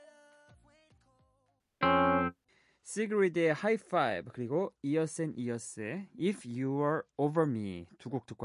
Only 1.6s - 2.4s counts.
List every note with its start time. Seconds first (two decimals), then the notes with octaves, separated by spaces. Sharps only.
1.83 F2 C4 C#4